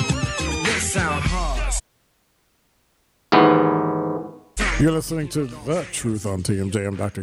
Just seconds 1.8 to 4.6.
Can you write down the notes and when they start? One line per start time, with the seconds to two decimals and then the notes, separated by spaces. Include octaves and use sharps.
3.32 D#2 G#2 E3 B3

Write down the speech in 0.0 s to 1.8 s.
This sound hard.